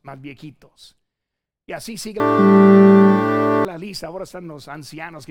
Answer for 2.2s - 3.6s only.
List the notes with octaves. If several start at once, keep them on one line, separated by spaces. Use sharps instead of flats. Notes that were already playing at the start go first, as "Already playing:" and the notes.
Already playing: A2 A3 D4 G4
G3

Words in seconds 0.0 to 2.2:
más viejitos. Y así sigue